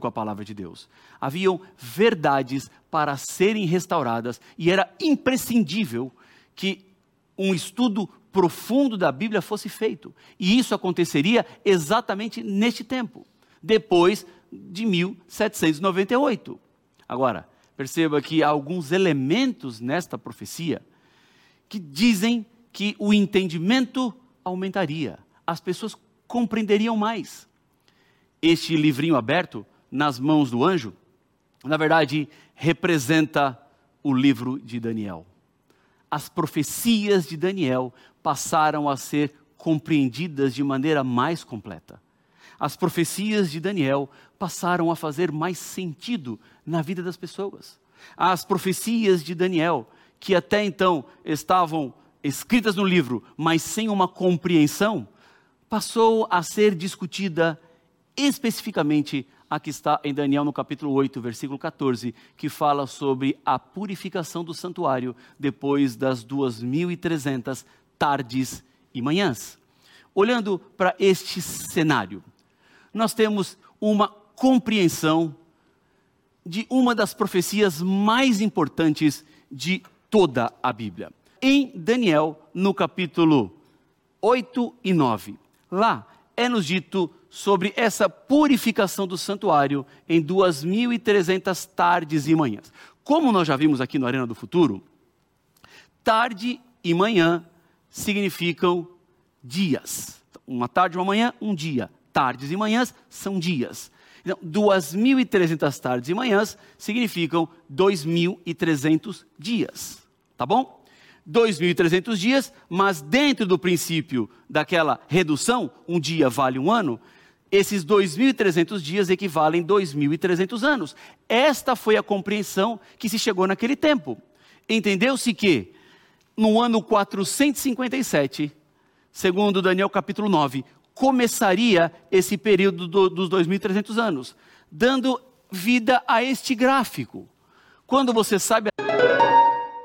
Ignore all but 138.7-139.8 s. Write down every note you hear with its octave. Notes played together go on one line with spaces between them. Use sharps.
G#4
E5
B4
C#5
A#5